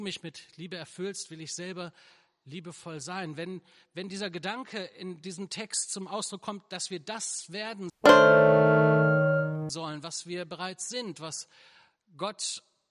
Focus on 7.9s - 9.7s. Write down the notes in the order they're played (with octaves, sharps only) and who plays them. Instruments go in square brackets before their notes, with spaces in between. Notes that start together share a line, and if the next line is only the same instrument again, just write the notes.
[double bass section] D#3 [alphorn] A3 [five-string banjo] D4 C5 [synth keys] C#5 F6